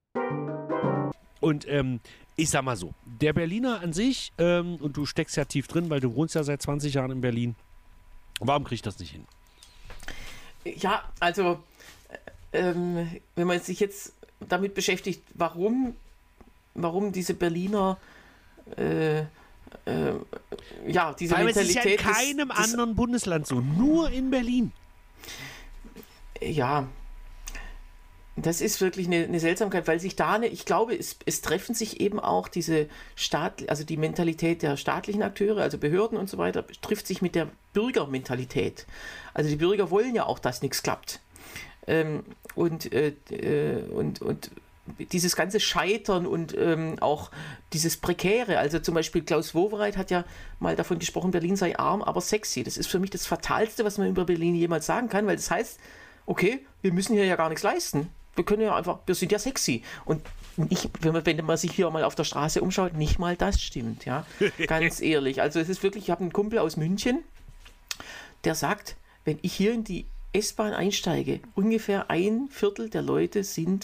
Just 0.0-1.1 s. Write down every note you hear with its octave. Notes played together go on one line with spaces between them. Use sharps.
B3 G4 A#4 C5
D3
D#4
D#4 E4 G4 B4 C5
C#3 E3 F#3 G3 C4 A#4
D4